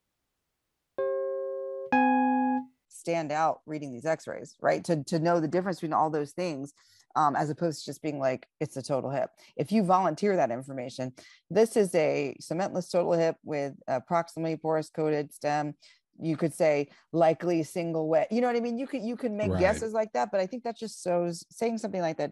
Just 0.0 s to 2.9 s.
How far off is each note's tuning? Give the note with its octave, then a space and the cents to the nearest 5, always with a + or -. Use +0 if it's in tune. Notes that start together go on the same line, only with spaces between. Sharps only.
G4 -5 C5 +45
C4 -40 G#5 +0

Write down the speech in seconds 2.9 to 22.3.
stand out reading these x-rays right to, to know the difference between all those things um, as opposed to just being like it's a total hip. If you volunteer that information, this is a cementless total hip with a proximally porous coated stem. You could say likely single wedge. You know what I mean? You could you could make right. guesses like that, but I think that just shows saying something like that